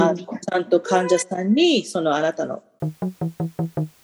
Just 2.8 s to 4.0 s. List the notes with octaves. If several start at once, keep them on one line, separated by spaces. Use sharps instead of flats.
D#3
F#3
E3
E3
E3
D#3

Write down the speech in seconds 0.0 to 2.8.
あのちゃんと患者さんに、そのあなたの